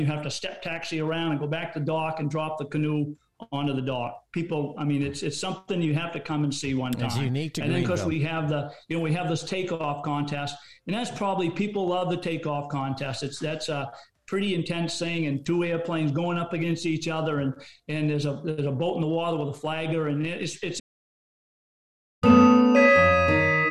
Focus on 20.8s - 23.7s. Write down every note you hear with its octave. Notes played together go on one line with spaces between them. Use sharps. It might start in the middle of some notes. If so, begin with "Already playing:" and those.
A3 B3 C#4 D#6 E7
C#5 G#6 B6 D#7
F2
D#3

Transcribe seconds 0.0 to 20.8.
You have to step taxi around and go back to the dock and drop the canoe onto the dock. People, I mean, it's it's something you have to come and see one time. It's unique to And then because we have the, you know, we have this takeoff contest, and that's probably people love the takeoff contest. It's that's a pretty intense thing, and two airplanes going up against each other, and and there's a there's a boat in the water with a flagger, and it's it's